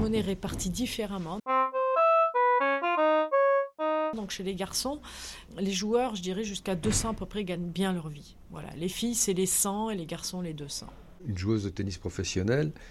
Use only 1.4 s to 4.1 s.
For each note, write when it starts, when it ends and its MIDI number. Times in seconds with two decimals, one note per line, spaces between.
1.48 1.64 60
1.74 1.93 72
1.96 2.25 76
2.35 2.60 71
2.61 2.76 61
2.83 2.92 65
2.98 3.22 63
3.32 3.61 73
3.80 4.09 63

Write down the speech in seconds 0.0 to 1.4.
money réparti différemment.